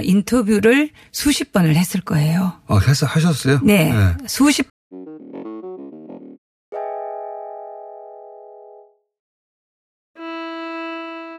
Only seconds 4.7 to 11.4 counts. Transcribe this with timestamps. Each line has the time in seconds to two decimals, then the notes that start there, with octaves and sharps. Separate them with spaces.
4.92 F#2
5.06 D#3
5.19 D#1
5.33 F#1
5.44 A2
5.62 F#3
5.77 C#2
5.91 D#2
6.07 F1
6.20 D#1
6.72 G#4 B4 D#5 E5 G5 G#5
10.19 E4